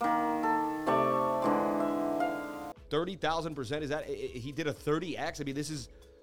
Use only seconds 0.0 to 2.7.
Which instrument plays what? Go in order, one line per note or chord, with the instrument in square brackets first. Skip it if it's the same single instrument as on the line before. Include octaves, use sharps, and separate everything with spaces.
[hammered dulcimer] D#3 A#3
A4
C3 A3 D5 C#6
D3 E3 G#3
E5
F5